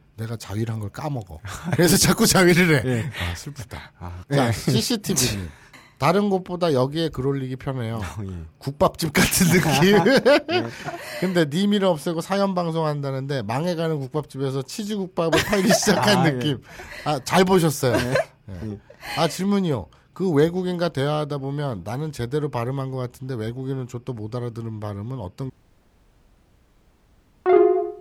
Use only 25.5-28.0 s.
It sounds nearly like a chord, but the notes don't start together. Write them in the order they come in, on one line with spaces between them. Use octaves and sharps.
F#4 F5 G#4 F4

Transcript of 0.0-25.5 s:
내가 자위를 한 걸 까먹어. 그래서 자꾸 자위를 해. 예. 아 슬프다. 아, 자 CCTV님. 다른 곳보다 여기에 글 올리기 편해요. 예. 국밥집 같은 느낌. 근데 님이를 없애고 사연 방송한다는데 망해가는 국밥집에서 치즈국밥을 팔기 시작한 아, 느낌. 아, 잘 보셨어요. 예. 아, 질문이요. 그 외국인과 대화하다 보면 나는 제대로 발음한 것 같은데 외국인은 저도 못 알아들은 발음은 어떤